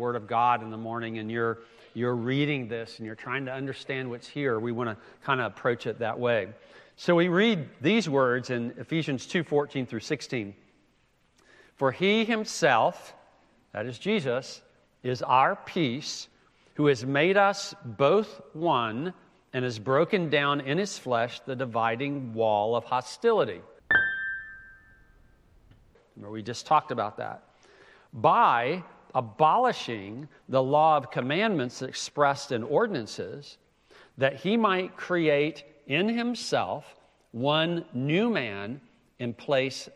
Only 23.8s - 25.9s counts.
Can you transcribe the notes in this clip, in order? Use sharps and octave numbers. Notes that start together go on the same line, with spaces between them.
G6 A6